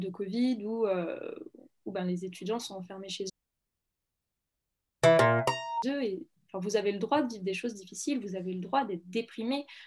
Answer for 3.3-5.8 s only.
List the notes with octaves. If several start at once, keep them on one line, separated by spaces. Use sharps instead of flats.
E3
A#2
A#5